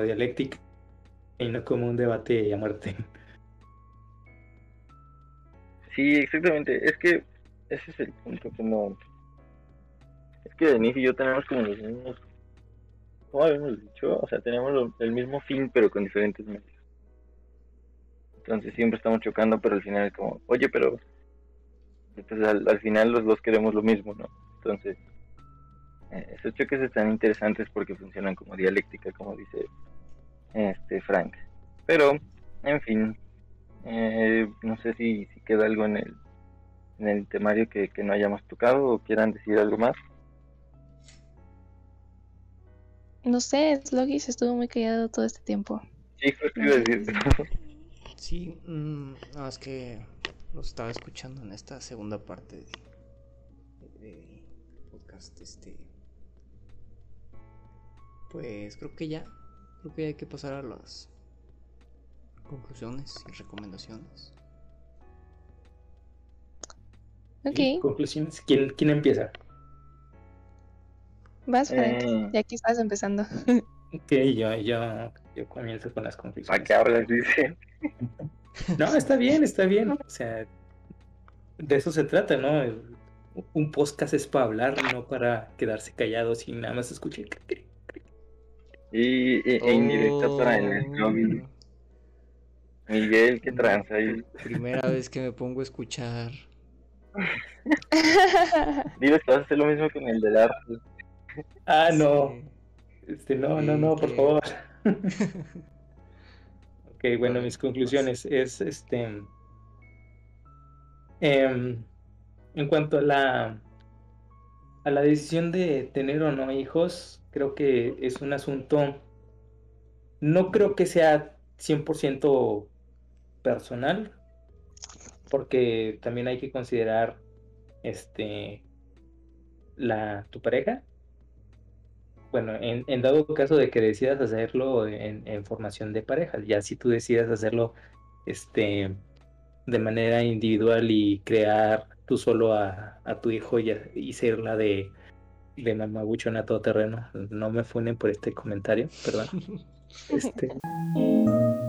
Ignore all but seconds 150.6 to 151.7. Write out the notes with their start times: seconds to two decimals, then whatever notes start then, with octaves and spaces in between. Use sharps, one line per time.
150.64 E3 G#5
150.96 A3 C4 D#4
151.26 A#2 D#5